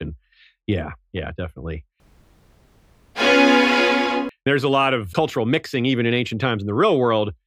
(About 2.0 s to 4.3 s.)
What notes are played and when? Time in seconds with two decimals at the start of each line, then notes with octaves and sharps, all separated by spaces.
3.16 B3 C#4 F4 G#4 B4 G#5